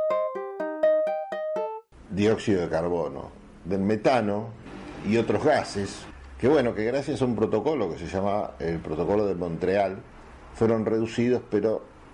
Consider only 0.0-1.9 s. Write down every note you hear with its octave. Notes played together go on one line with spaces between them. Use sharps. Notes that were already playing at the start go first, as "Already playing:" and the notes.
Already playing: D#5
C5
G4
D#4
D#5
G5
D#5
A4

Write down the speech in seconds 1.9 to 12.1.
dióxido de carbono, del metano y otros gases, que bueno, que gracias a un protocolo que se llama el protocolo de Montreal, fueron reducidos, pero